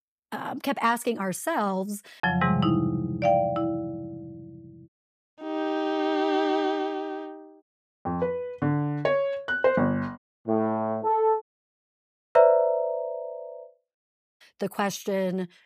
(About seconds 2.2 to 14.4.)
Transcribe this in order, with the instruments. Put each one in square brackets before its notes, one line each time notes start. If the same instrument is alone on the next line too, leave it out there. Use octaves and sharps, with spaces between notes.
[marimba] F2 C#3 F3 F#3
G#2 C3 E3 G3 G#3
D#4 E4
D5 F5 G5
E4
[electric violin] D#4 G4
[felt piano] F2
B4
D3
C#5
F#6
C5
G1
[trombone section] A2
A4
[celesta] B4 C5 D5 E5 A#5